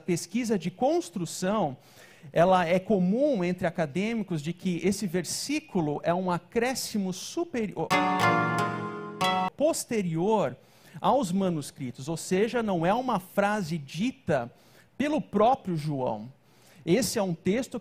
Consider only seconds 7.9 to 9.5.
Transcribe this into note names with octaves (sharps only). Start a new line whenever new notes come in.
F#3 D4 G#4
A#2 E3 F4
G#3
F#3 E5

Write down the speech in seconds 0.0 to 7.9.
pesquisa de construção. Ela é comum entre acadêmicos de que esse versículo é um acréscimo superior,